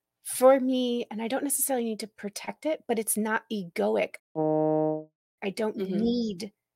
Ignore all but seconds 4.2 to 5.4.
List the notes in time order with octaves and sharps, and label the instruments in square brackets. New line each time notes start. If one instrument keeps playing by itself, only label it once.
[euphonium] D#3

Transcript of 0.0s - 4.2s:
for me, and I don't necessarily need to protect it, but it's not egoic.